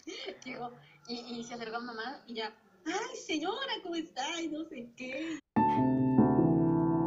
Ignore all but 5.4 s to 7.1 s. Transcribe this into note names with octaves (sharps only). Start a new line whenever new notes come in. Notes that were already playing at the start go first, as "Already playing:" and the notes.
D2 A5
C3
C3
D2
E3